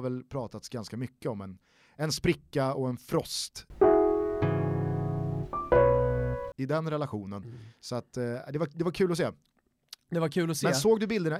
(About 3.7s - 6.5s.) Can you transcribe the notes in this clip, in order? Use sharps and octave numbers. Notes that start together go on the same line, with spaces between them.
E4 F#4 G#4
G#2 C#3 E3
D6
B1 B2 B4 C#5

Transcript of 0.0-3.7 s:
väl pratats ganska mycket om en, en spricka och en frost